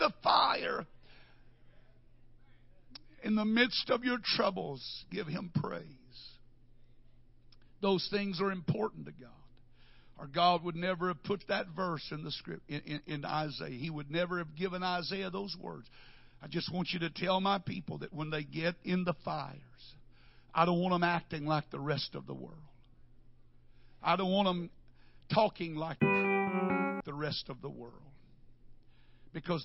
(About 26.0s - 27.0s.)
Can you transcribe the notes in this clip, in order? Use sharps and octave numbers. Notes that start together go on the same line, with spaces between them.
G3 B4
G4
F#3
C#4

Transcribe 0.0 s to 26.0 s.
the fire. In the midst of your troubles, give Him praise. Those things are important to God. Or God would never have put that verse in the script in, in, in Isaiah. He would never have given Isaiah those words. I just want you to tell my people that when they get in the fires, I don't want them acting like the rest of the world. I don't want them talking like